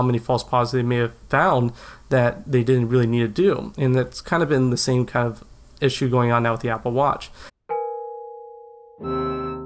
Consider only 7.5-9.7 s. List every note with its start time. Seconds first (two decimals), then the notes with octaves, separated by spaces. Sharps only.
7.69 A#4 B4 G#5
9.00 D#2 C3 E6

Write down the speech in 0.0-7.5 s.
many false positives they may have found that they didn't really need to do, and that's kind of been the same kind of issue going on now with the Apple Watch.